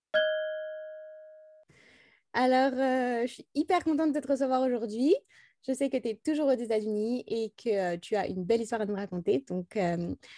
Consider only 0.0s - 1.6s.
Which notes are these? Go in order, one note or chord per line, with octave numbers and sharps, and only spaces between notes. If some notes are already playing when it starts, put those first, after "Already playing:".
D#5 F6 F#6 G#6 G7